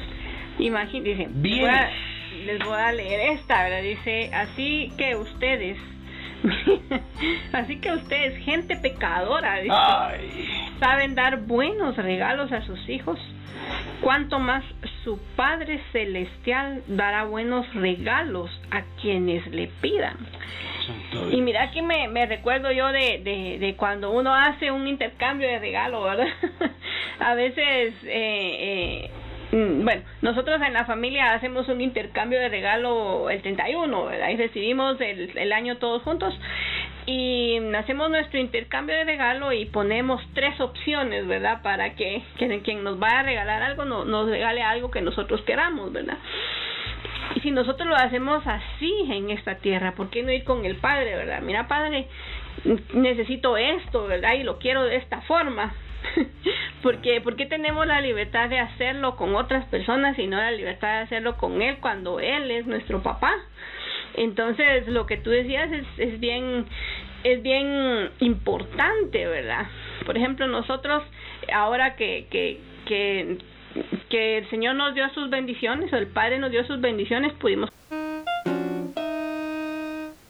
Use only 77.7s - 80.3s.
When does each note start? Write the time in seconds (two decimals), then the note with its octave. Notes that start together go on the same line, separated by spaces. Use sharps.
77.91 D#4
78.27 F5
78.46 F3 C#4 D4 F#4
78.97 D#4 E5